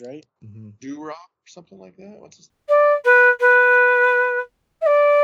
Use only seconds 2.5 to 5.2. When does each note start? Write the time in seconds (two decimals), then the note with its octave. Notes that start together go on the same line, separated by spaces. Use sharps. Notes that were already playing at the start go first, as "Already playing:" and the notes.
2.68 D5
3.04 B4
3.40 B4
4.81 E5
4.86 D5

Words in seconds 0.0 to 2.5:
right? hmm Durok or something like that. What's his